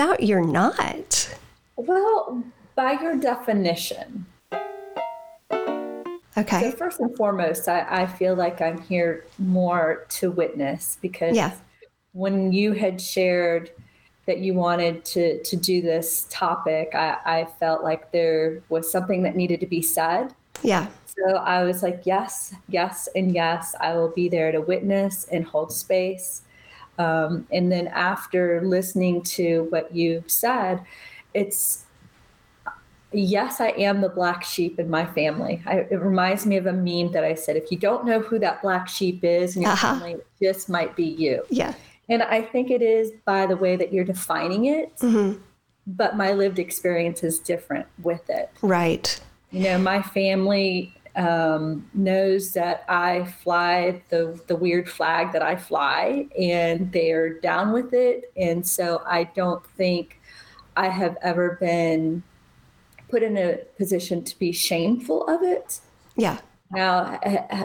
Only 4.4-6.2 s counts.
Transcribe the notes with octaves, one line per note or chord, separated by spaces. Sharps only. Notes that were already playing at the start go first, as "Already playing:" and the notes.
G4 G#4 E5 F5 G#5
E5 F5 A#5
F#4 A4 E5
A#3 D4 F#4 A#4 E5
F4